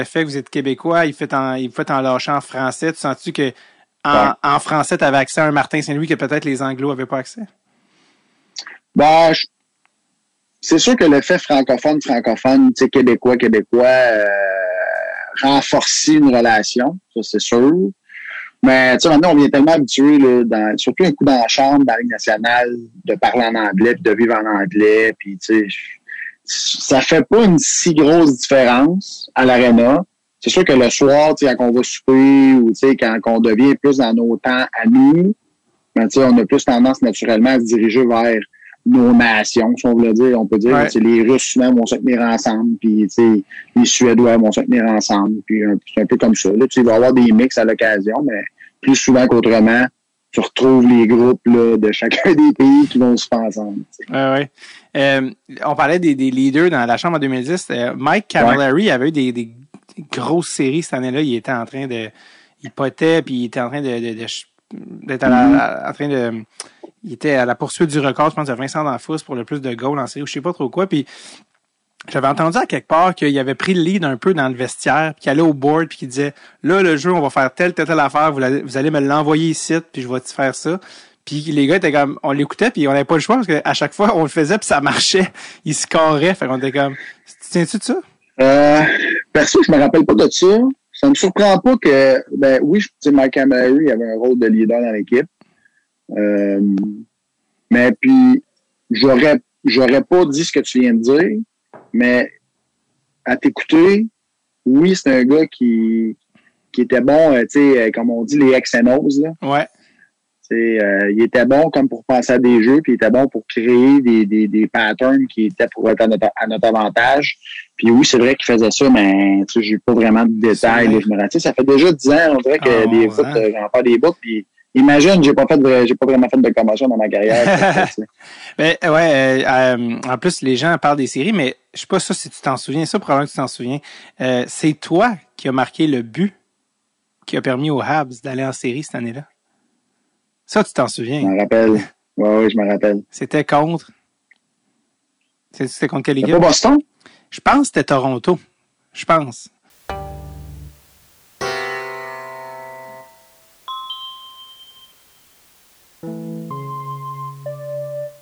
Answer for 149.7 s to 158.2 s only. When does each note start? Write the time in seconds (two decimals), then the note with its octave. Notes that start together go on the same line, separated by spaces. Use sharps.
149.89 C#2 F#2 D3 G3
151.41 C3 B3 F#4 G4 A#4
153.68 C6
153.90 G7
156.03 E3 A3
156.51 C#3 C6
157.46 D5